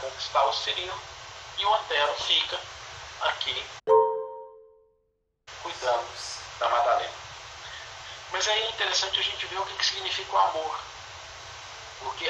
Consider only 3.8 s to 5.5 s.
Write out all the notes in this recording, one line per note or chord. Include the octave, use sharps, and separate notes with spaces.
A4 C5 A#5 C6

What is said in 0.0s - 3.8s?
conquistar o Cirilo e o Antero fica aqui